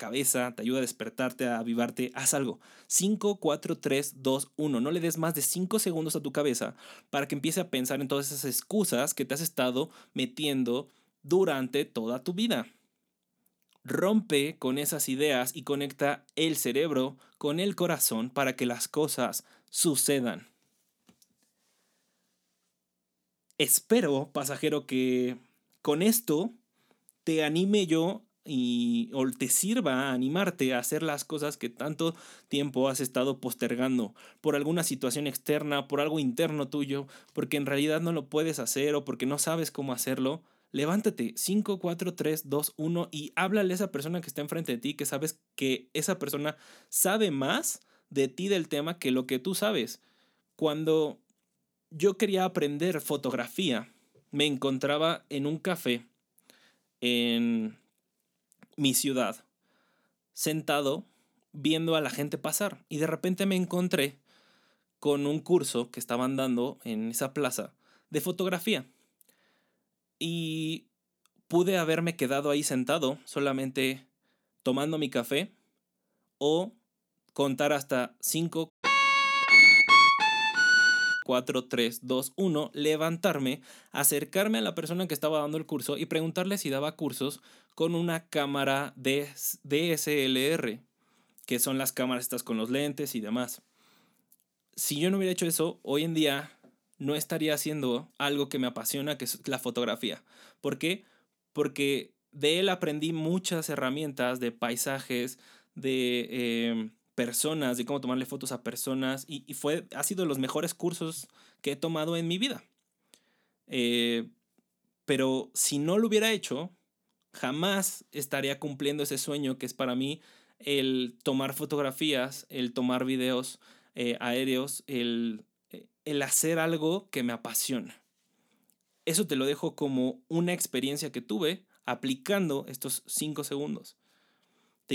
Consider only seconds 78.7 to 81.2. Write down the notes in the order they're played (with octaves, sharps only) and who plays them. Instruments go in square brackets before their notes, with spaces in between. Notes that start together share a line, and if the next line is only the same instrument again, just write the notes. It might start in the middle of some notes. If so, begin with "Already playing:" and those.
[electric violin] C#5
C#7
C#6
A5
F#6